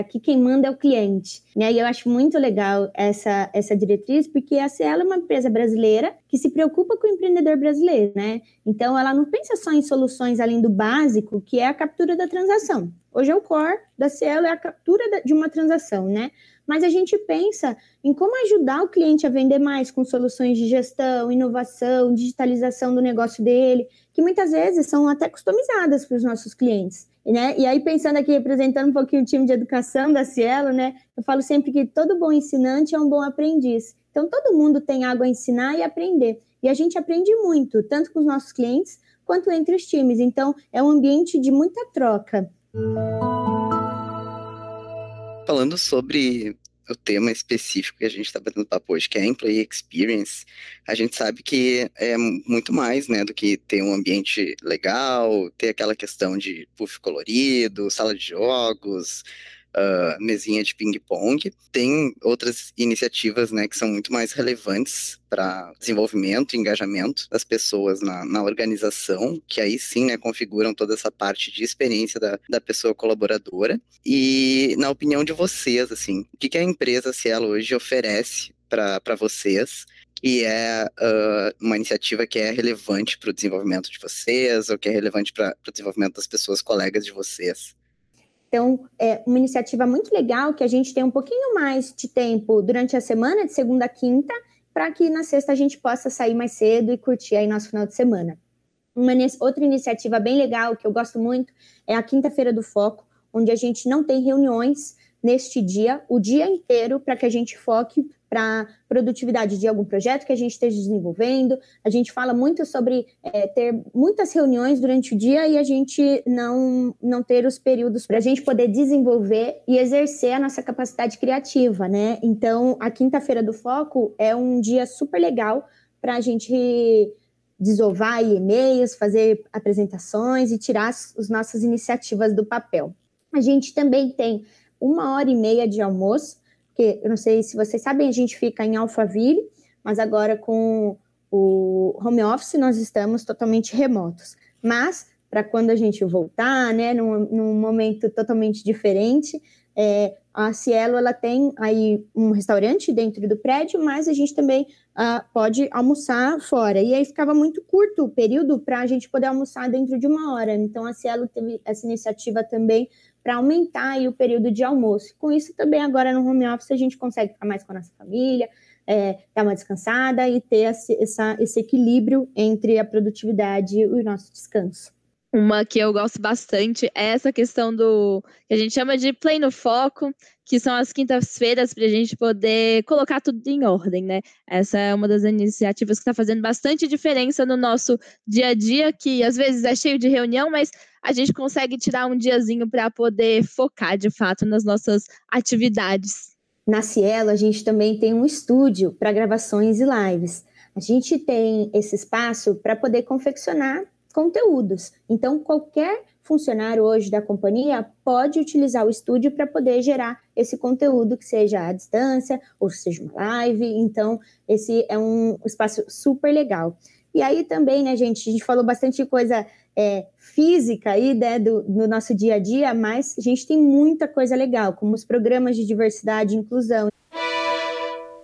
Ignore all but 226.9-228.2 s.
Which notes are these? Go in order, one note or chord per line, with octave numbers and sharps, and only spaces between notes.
E4 B4 D5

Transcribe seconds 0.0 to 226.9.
aqui quem manda é o cliente. E eu acho muito legal essa, essa diretriz, porque a Cielo é uma empresa brasileira que se preocupa com o empreendedor brasileiro, né? Então ela não pensa só em soluções além do básico, que é a captura da transação. Hoje é o core da Cielo, é a captura de uma transação, né? mas a gente pensa em como ajudar o cliente a vender mais com soluções de gestão, inovação, digitalização do negócio dele, que muitas vezes são até customizadas para os nossos clientes. Né? E aí, pensando aqui, representando um pouquinho o time de educação da Cielo, né? Eu falo sempre que todo bom ensinante é um bom aprendiz. Então, todo mundo tem algo a ensinar e aprender. E a gente aprende muito, tanto com os nossos clientes quanto entre os times. Então, é um ambiente de muita troca falando sobre o tema específico que a gente está batendo papo hoje, que é Employee Experience, a gente sabe que é muito mais, né, do que ter um ambiente legal, ter aquela questão de puff colorido, sala de jogos, uh, mesinha de ping-pong. Tem outras iniciativas né, que são muito mais relevantes para desenvolvimento e engajamento das pessoas na, na organização, que aí sim né, configuram toda essa parte de experiência da, da pessoa colaboradora. E na opinião de vocês, assim, o que, que a empresa Cielo hoje oferece para vocês que é uh, uma iniciativa que é relevante para o desenvolvimento de vocês, ou que é relevante para o desenvolvimento das pessoas colegas de vocês? Então, é uma iniciativa muito legal que a gente tem um pouquinho mais de tempo durante a semana, de segunda a quinta, para que na sexta a gente possa sair mais cedo e curtir aí nosso final de semana. Uma outra iniciativa bem legal que eu gosto muito é a Quinta-feira do Foco, onde a gente não tem reuniões neste dia, o dia inteiro, para que a gente foque para produtividade de algum projeto que a gente esteja desenvolvendo. A gente fala muito sobre é, ter muitas reuniões durante o dia e a gente não, não ter os períodos para a gente poder desenvolver e exercer a nossa capacidade criativa, né? Então, a quinta-feira do foco é um dia super legal para a gente desovar e-mails, fazer apresentações e tirar as, as nossas iniciativas do papel. A gente também tem uma hora e meia de almoço, porque eu não sei se vocês sabem, a gente fica em Alphaville, mas agora com o home office nós estamos totalmente remotos. Mas para quando a gente voltar, né, num, num momento totalmente diferente, é, a Cielo ela tem aí um restaurante dentro do prédio, mas a gente também uh, pode almoçar fora. E aí ficava muito curto o período para a gente poder almoçar dentro de uma hora. Então a Cielo teve essa iniciativa também para aumentar aí o período de almoço. Com isso, também agora no home office a gente consegue ficar mais com a nossa família, é, dar uma descansada e ter esse, essa, esse equilíbrio entre a produtividade e o nosso descanso. Uma que eu gosto bastante é essa questão do que a gente chama de play no foco, que são as quintas-feiras para a gente poder colocar tudo em ordem, né? Essa é uma das iniciativas que está fazendo bastante diferença no nosso dia a dia, que às vezes é cheio de reunião, mas a gente consegue tirar um diazinho para poder focar de fato nas nossas atividades. Na Cielo, a gente também tem um estúdio para gravações e lives. A gente tem esse espaço para poder confeccionar conteúdos. Então, qualquer funcionário hoje da companhia pode utilizar o estúdio para poder gerar esse conteúdo que seja à distância ou seja uma live. Então, esse é um espaço super legal. E aí também, né, gente, a gente falou bastante coisa é, física aí, né, do, no nosso dia a dia, mas a gente tem muita coisa legal, como os programas de diversidade e inclusão.